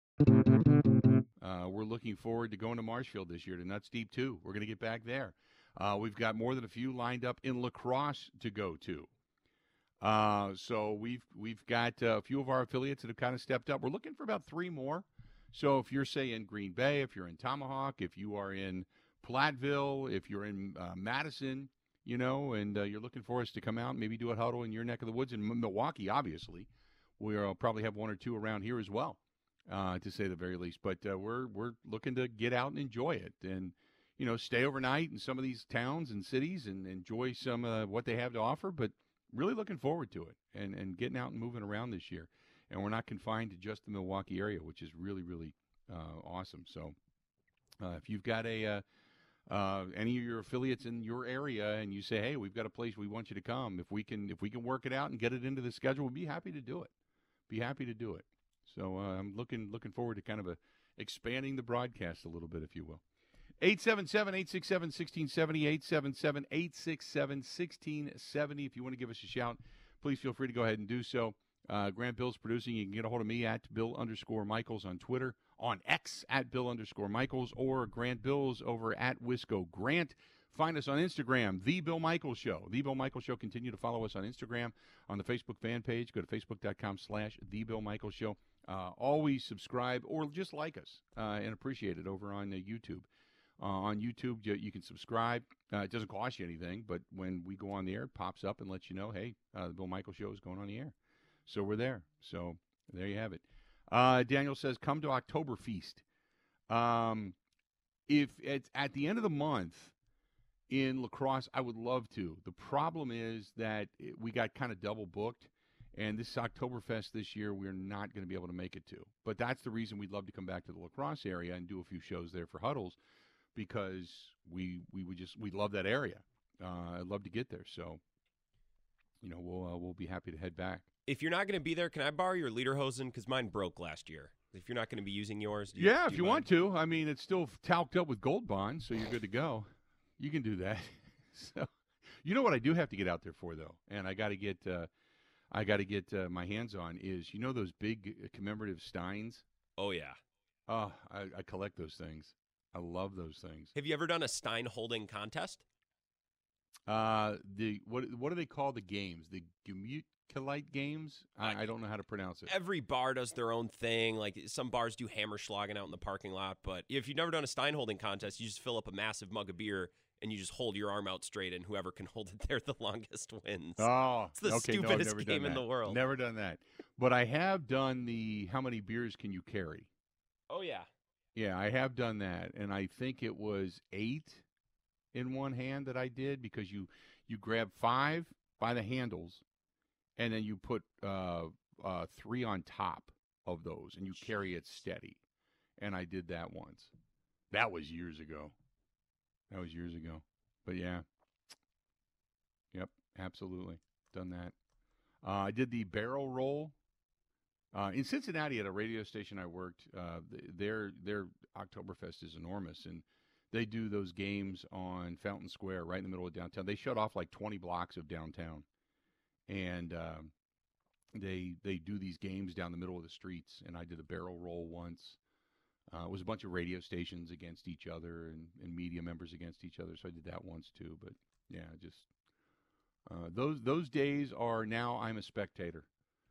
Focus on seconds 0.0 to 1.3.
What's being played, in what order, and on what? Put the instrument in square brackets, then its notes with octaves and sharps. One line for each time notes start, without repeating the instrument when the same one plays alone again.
[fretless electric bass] D3
A2 C3
A2 C3
E3
B2 D3
A2 C3
A2 C3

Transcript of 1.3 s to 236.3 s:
Uh, we're looking forward to going to Marshfield this year to Nuts Deep too. We're going to get back there. Uh, we've got more than a few lined up in La Crosse to go to. so we've we've got a few of our affiliates that have kind of stepped up. We're looking for about three more. So if you're, say, in Green Bay, if you're in Tomahawk, if you are in Platteville, if you're in uh, Madison, you know, and uh, you're looking for us to come out maybe do a huddle in your neck of the woods in Milwaukee, obviously, we'll probably have one or two around here as well, uh, to say the very least. But uh, we're we're looking to get out and enjoy it, and you know, stay overnight in some of these towns and cities and enjoy some of what they have to offer. But really looking forward to it and and getting out and moving around this year and we're not confined to just the Milwaukee area, which is really, really uh, awesome. So, uh, if you've got a uh, uh, any of your affiliates in your area, and you say, "Hey, we've got a place we want you to come," if we can, if we can work it out and get it into the schedule, we'd be happy to do it. Be happy to do it. So uh, I'm looking looking forward to kind of a expanding the broadcast a little bit, if you will. 877 867 1670, 877 867 1670. If you want to give us a shout, please feel free to go ahead and do so. Uh, Grant Bill's producing. You can get a hold of me at Bill underscore Michaels on Twitter, on X at Bill underscore Michaels, or Grant Bills over at Wisco Grant. Find us on Instagram, The Bill Michaels Show. The Bill Michaels Show. Continue to follow us on Instagram, on the Facebook fan page. Go to facebook.com slash The Bill Michaels Show. Uh, always subscribe or just like us uh, and appreciate it over on uh, YouTube. Uh, on YouTube, you, you can subscribe. Uh, it doesn't cost you anything, but when we go on the air, it pops up and lets you know, hey, uh, the Bill Michaels Show is going on the air. So we're there. So there you have it. Daniel says, come to Oktoberfest. Um, if it's at the end of the month in La Crosse, I would love to. The problem is that we got kind of double booked, and this Oktoberfest this year we're not going to be able to make it to. But that's the reason we'd love to come back to the La Crosse area and do a few shows there for Huddles because we we would just we love that area. Uh, I'd love to get there, so you know we'll uh, we'll be happy to head back. If you're not going to be there, can I borrow your lederhosen? Because mine broke last year. If you're not going to be using yours, do you, yeah, if you mind? want to. I mean, it's still talked up with Gold Bond, so you're good to go. You can do that. so, you know what I do have to get out there for though, and I got to get uh, I got to get uh, my hands on is you know those big commemorative steins. Oh yeah. Oh, I, I collect those things. I love those things. Have you ever done a Stein holding contest? Uh, the what what do they call the games? The Gemütlichkeit games? I, I don't know how to pronounce it. Every bar does their own thing. Like some bars do hammer Hammerschlagen out in the parking lot, but if you've never done a Stein holding contest, you just fill up a massive mug of beer and you just hold your arm out straight, and whoever can hold it there the longest wins. Oh, It's the okay, stupidest never game in the world. Never done that, but I have done the how many beers can you carry? Oh yeah. Yeah, I have done that, and I think it was eight in one hand that I did because you you grab five by the handles, and then you put uh, uh, three on top of those, and you carry it steady. And I did that once. That was years ago. That was years ago. But yeah, yep, absolutely done that. Uh, I did the barrel roll uh, in Cincinnati, at a radio station I worked, uh, their their Oktoberfest is enormous, and they do those games on Fountain Square, right in the middle of downtown. They shut off like twenty blocks of downtown, and um they they do these games down the middle of the streets. And I did a barrel roll once. Uh, it was a bunch of radio stations against each other and, and media members against each other. So I did that once too. But yeah, just uh, those those days are now. I'm a spectator.